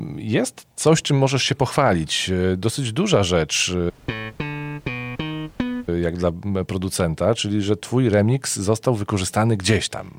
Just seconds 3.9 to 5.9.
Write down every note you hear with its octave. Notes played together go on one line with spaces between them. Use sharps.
A2
D3
B2
D#3
B3